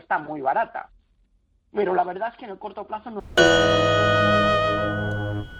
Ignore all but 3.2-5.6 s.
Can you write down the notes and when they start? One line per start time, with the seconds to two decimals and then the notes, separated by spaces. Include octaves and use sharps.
3.38 E2 G#2 D#5 F#6 F#7